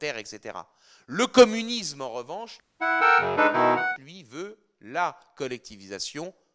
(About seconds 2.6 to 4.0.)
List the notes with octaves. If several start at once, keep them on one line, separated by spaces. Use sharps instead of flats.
E4 F#5
A4 A#4 F#5 G5 E6
F#2 C#3
G#3 D4 D#4 A4 B4
B2 D#3 D#4 E4
F#5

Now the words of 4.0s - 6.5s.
lui, veut la collectivisation